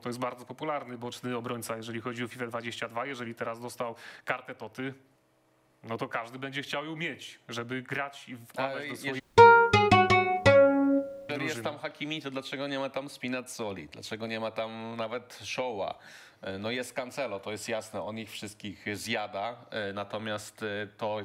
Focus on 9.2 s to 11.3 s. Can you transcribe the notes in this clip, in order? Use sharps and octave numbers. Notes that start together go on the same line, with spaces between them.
A#4
G#4
F#4
F#4
C#4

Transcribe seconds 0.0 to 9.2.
to jest bardzo popularny boczny obrońca, jeżeli chodzi o FIFA 22. Jeżeli teraz dostał kartę Toty, no to każdy będzie chciał ją mieć, żeby grać i wkładać Ale do swojej jeżeli